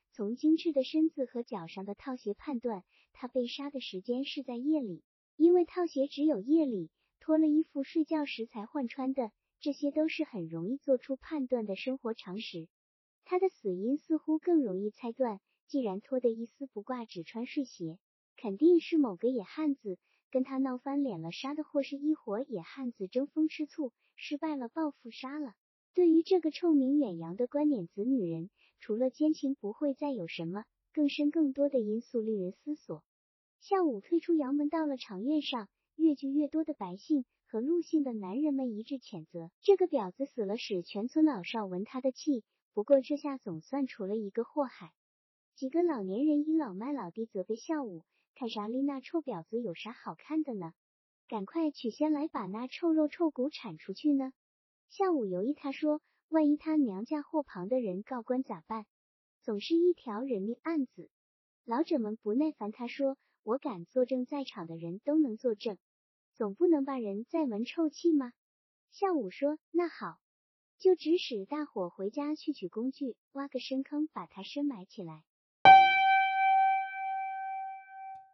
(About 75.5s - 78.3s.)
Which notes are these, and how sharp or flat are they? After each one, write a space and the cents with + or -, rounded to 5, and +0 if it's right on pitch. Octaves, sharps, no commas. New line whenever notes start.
G5 -30